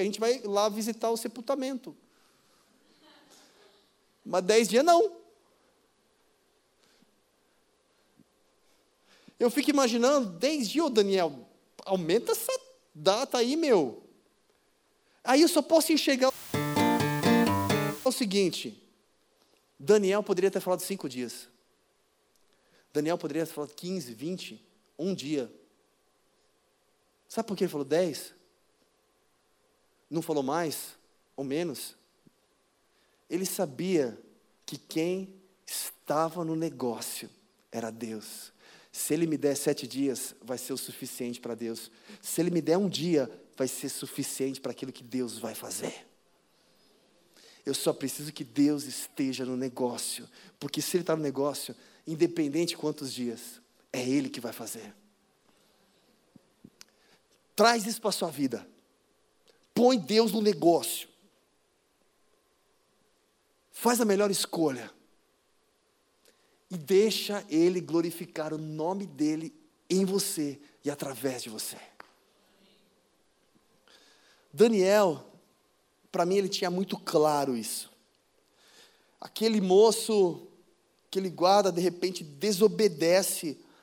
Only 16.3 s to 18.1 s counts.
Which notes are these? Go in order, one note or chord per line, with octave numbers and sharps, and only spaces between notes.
D3
F3 A#3 D4
D3
F3 A#3 D4
G2
D3 G#3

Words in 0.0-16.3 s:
a gente vai lá visitar o sepultamento. Mas dez dias não. Eu fico imaginando, dez dias, Daniel, aumenta essa data aí, meu. Aí eu só posso enxergar